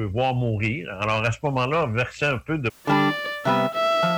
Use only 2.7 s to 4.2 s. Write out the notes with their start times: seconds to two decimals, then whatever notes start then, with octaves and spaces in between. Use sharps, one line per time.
2.87 D3 G3 D4 D5
3.45 C3 G3 B3 E5
3.74 E5
4.03 F3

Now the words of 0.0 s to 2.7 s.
voir mourir. Alors à ce moment-là, verser un peu de